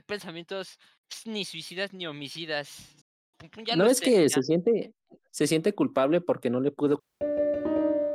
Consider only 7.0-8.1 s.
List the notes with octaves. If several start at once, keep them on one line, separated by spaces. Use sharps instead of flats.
D4
D4
D4
D#4
D4